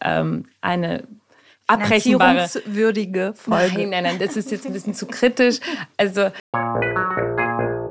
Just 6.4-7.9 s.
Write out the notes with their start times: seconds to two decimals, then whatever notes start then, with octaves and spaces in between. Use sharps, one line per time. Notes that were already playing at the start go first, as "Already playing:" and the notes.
6.54 A#2 C#5
6.75 A#1
6.82 B4
6.96 F#3
7.10 F#4
7.17 A#1
7.38 A#2 G#4
7.59 A#1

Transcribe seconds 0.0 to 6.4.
ähm, eine abbrechenbare würdige Folge. Nein, nein, nein, das ist jetzt ein bisschen zu kritisch. Also